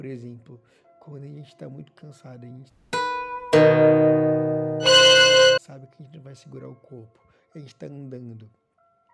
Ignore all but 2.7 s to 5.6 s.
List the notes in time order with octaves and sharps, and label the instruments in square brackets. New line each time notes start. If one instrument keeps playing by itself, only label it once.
[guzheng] B4
B2 D#3
[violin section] C5 F#6